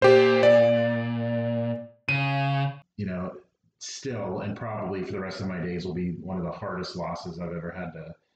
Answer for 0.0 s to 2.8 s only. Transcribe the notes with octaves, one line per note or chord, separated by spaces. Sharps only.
A#2 G4 C5
D5
C#3 D#7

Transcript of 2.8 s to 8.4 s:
you know, still and probably for the rest of my days will be one of the hardest losses I've ever had to